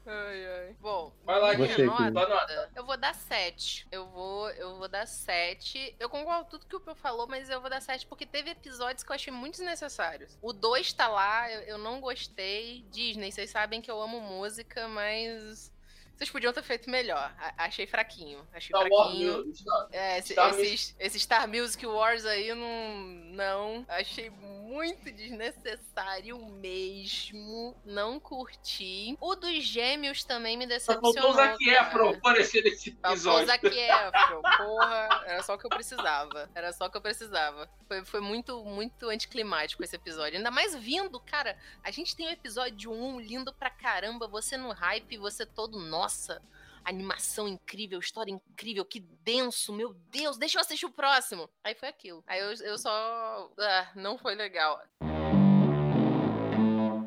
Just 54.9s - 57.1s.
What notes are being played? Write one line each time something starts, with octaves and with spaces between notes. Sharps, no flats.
D#2
D3 G3 D4
D2
C3 D#3 A3
A1
A2 A3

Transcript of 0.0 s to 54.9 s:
Ai, ai. Bom, Vai lá, minha Você, nota, nota. eu vou dar 7. Eu vou, eu vou dar 7. Eu concordo com tudo que o Pio falou, mas eu vou dar 7 porque teve episódios que eu achei muito desnecessários. O 2 tá lá, eu, eu não gostei. Disney, vocês sabem que eu amo música, mas. Vocês podiam ter feito melhor. A- achei fraquinho. Achei Star Wars, fraquinho. Star- É, esse, Star esses, esse Star Music Wars aí, não, não. Achei muito desnecessário mesmo. Não curti. O dos gêmeos também me Só decepcionou. faltou o Zac. Efron aparecer nesse Faltou o episódio. Zac Efron, porra. Era só o que eu precisava. Era só o que eu precisava. Foi, foi muito, muito anticlimático esse episódio. Ainda mais vindo, cara. A gente tem o episódio 1 lindo pra caramba. Você no hype, você todo, nossa. Animação incrível, história incrível, que denso, meu Deus, deixa eu assistir o próximo. Aí foi aquilo. Aí eu, eu só. Ah, não foi legal.